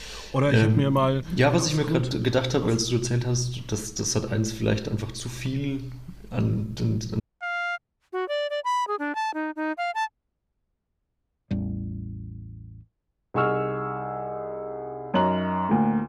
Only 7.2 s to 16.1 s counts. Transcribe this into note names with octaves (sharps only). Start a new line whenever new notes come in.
F5
F#4
D5
D5
B5
G#4
D4
A5
D#4
D#4
F5
A5
A1 E2 G3
C2 D#4 G#4 C#6 E6 F6
F#2 D#4 C#5 A#5 F#6 F#7
D2 A2 A#3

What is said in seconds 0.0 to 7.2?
Oder ich ähm, habe mir mal. Ja, was ich mir gerade gedacht habe, als du erzählt hast, dass das hat eins vielleicht einfach zu viel an, an,